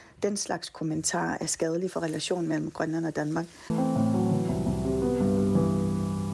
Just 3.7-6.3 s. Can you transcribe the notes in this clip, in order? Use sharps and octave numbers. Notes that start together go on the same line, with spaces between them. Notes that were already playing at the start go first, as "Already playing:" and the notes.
Already playing: E3 A3
C4
A2
F#3
E3
C2
C2
C3
B3
G2
G2
E3